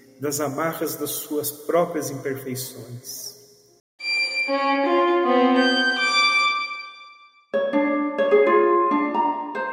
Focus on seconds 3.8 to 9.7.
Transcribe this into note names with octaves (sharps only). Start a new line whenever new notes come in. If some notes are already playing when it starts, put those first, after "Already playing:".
D7
C#4
F4
B3 C4
G6
D6
C#5
D4
C#5
G#4
F4
D4
A#5
C5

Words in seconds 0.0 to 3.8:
das amarras das suas próprias imperfeições.